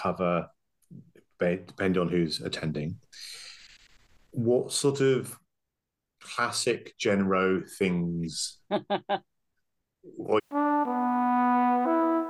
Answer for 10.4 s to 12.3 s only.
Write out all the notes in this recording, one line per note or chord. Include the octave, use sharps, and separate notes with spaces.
D4
B3
E4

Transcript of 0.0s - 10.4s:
cover depending on who's attending. What sort of classic Jen Rowe things are